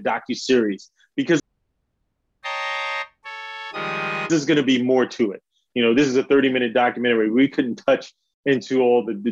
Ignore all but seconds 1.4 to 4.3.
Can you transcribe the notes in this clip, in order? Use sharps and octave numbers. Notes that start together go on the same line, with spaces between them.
C#5 D#5 G5 A5 A#5 C6
A4 C#5
D#3 F3 G3 G#3 D#6